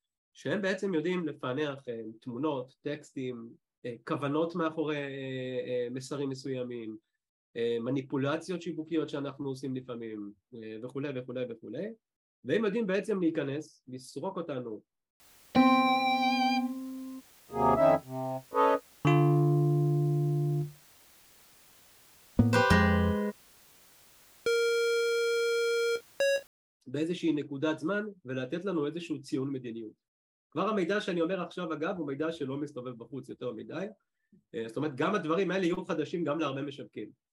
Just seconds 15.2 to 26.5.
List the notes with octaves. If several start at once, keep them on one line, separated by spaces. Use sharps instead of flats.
B3 C4 G5
D#2 C3 F#3 A#3 G#4
F2 D#3 C#4 D#4 E4 E5
C3
C#4 A4 B4 C#5 D#5
D3 F4
A2 A#3 B3
G4 B4 C5
F2 G#3
A#4
C#5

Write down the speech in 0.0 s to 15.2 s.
שהם בעצם יודעים לפענח אה, תמונות, טקסטים, כוונות מאחורי מסרים מסוימים מניפולציות שיווקיות שאנחנו עושים לפעמים אה, וכולי וכולי וכולי. והם יודעים בעצם להיכנס, לסרוק אותנו